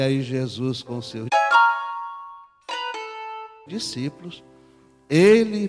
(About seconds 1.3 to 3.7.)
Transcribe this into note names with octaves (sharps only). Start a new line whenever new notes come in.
C#5 E5 G#5
A#5 C#6 F6
B4 A#5 B5
A4